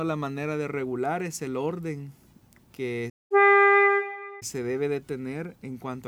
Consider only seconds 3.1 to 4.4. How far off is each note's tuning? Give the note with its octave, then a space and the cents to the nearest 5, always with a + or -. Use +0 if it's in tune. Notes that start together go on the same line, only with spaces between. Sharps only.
G4 +40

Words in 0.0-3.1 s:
la manera de regular es el orden que